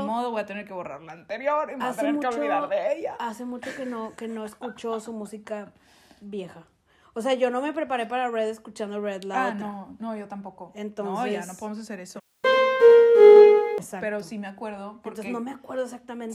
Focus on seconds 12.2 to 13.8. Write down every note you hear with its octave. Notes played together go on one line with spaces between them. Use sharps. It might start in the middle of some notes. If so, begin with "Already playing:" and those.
C5
A#4
G#4